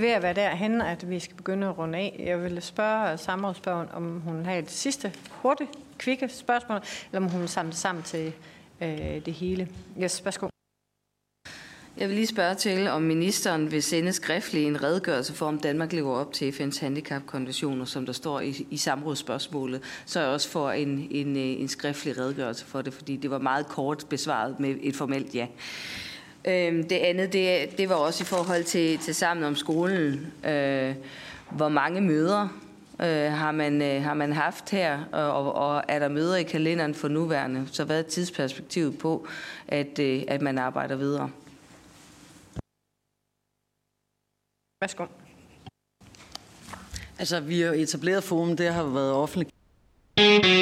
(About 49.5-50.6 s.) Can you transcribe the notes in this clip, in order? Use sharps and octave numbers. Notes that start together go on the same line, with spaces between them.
G#3
F#3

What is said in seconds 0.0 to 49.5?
ved at være derhen, at vi skal begynde at runde af. Jeg vil spørge samrådsspørgen, om hun har et sidste hurtigt, kvikke spørgsmål, eller om hun vil samle sammen til øh, det hele. Yes, værsgo. Jeg vil lige spørge til, om ministeren vil sende skriftlig en redegørelse for, om Danmark lever op til FN's handicapkonventioner, som der står i, i samrådsspørgsmålet, så jeg også får en, en, øh, en skriftlig redegørelse for det, fordi det var meget kort besvaret med et formelt ja. Øhm, det andet, det, det var også i forhold til, til sammen om skolen. Øh, hvor mange møder øh, har, man, øh, har man haft her, og, og er der møder i kalenderen for nuværende? Så hvad er tidsperspektivet på, at, øh, at man arbejder videre? Værsgo. Altså, vi har etableret forum, det har været offentligt